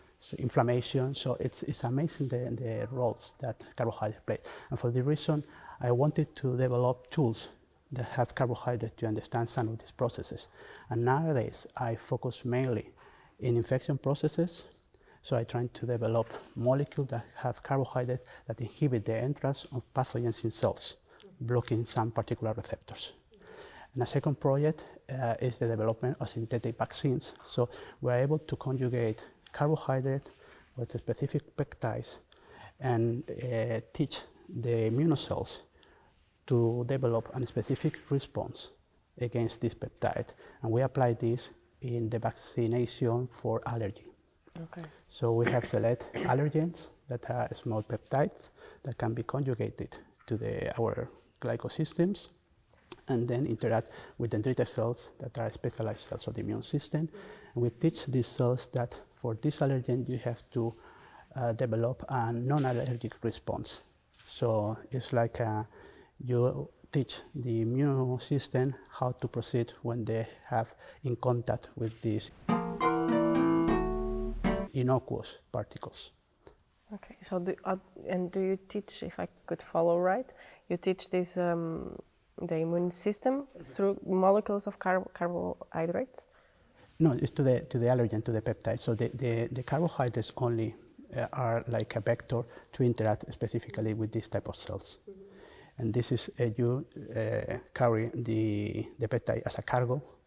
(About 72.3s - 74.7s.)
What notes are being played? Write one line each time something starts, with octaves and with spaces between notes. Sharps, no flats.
F3 G#3 A#3
E3 A#4 F#5 C6
A#3 D5
A2 C4
D#1 A3 F#4
F#3 G3 A3